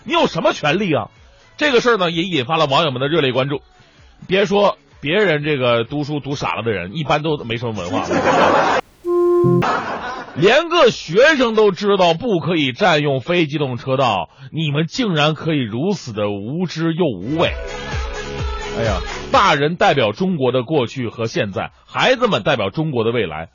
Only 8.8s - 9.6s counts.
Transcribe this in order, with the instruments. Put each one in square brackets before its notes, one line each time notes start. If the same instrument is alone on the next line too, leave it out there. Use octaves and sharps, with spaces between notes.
[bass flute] F4
[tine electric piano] C3 F3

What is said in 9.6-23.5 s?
连个学生都知道不可以占用非机动车道，你们竟然可以如此的无知又无畏。哎呀，大人代表中国的过去和现在，孩子们代表中国的未来。